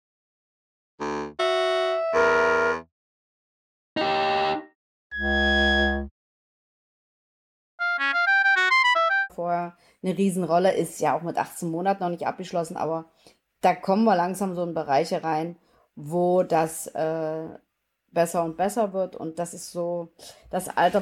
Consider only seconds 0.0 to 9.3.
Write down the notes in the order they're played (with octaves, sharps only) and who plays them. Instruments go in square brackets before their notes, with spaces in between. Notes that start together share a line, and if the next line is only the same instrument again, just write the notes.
[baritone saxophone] D2
[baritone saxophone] F#4 [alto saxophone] E5
[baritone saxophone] E2 [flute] A#4
[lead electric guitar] D#4 G4
[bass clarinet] C#2 [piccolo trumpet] G#6
[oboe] F5
C#4
F5
G5
G5
F#4
C6
B5
E5
G5